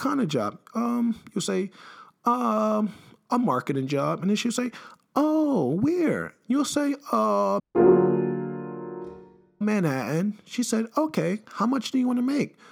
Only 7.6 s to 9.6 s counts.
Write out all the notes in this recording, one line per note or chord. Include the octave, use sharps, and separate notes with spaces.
D3 F#3 A#3 F4 G#4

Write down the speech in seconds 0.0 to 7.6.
kind of job? Um, you'll say, um, a marketing job. And then she'll say, oh, where? You'll say, uh,